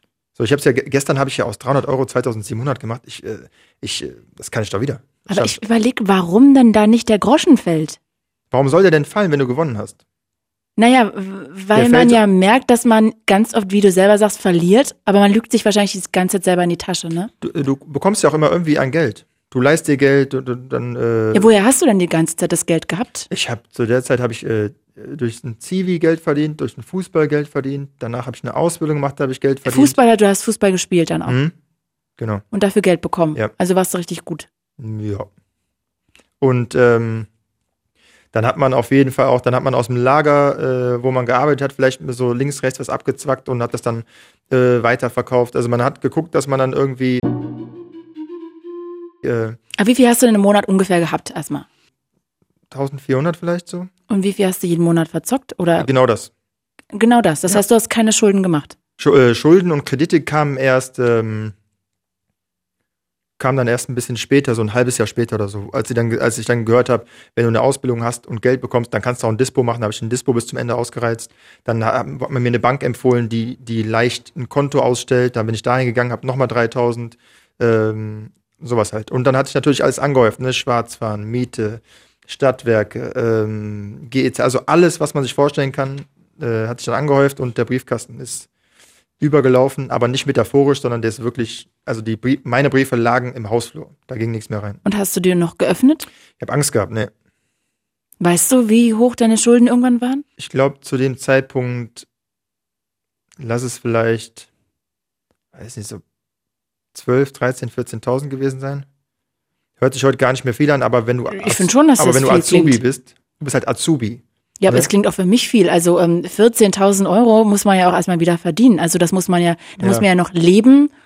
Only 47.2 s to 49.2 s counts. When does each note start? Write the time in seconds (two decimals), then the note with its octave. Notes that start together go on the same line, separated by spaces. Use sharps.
47.23 B2 F#3 A#3 D4 E4 F#4
47.41 D#4
47.58 E4
47.75 F4
47.93 E4
48.15 D#4
48.28 F4
48.39 E4
48.62 F4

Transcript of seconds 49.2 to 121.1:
Äh, Aber wie viel hast du denn im Monat ungefähr gehabt erstmal? 1400 vielleicht so. Und wie viel hast du jeden Monat verzockt? Oder? Genau das. Genau das. Das ja. heißt, du hast keine Schulden gemacht. Äh, Schulden und Kredite kamen erst, ähm, kam dann erst ein bisschen später, so ein halbes Jahr später oder so, als ich dann, als ich dann gehört habe, wenn du eine Ausbildung hast und Geld bekommst, dann kannst du auch ein Dispo machen. Da habe ich ein Dispo bis zum Ende ausgereizt. Dann hat man mir eine Bank empfohlen, die, die leicht ein Konto ausstellt. Dann bin ich dahin gegangen, habe nochmal 3000, ähm, sowas halt. Und dann hatte ich natürlich alles angehäuft, ne? Schwarzfahren, Miete, Stadtwerke, ähm, GEZ, also alles, was man sich vorstellen kann, äh, hat sich dann angehäuft und der Briefkasten ist übergelaufen, aber nicht metaphorisch, sondern der ist wirklich, also die Brie meine Briefe lagen im Hausflur. Da ging nichts mehr rein. Und hast du dir noch geöffnet? Ich habe Angst gehabt, ne. Weißt du, wie hoch deine Schulden irgendwann waren? Ich glaube, zu dem Zeitpunkt, lass es vielleicht, weiß nicht, so 12, 13, 14.000 gewesen sein. Hört sich heute gar nicht mehr viel an, aber wenn du, ich finde schon, dass aber das wenn du Azubi klingt. bist, du bist halt Azubi. Ja, aber es klingt auch für mich viel. Also ähm, 14.000 Euro muss man ja auch erstmal wieder verdienen. Also das muss man ja, da ja. muss man ja noch leben